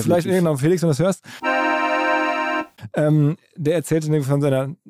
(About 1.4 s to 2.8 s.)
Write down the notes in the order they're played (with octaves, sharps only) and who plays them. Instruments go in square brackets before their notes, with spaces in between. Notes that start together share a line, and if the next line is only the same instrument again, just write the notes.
[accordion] C4 D#4 F4 G5 A#5 E6